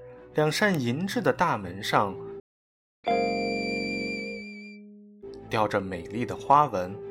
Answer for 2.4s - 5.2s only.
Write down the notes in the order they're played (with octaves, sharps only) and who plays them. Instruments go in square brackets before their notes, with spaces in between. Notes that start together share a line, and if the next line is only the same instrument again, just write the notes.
[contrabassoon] F#1 [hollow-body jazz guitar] G#3 F5 [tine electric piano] A#4 C5 [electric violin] D7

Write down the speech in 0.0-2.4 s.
两扇银质的大门上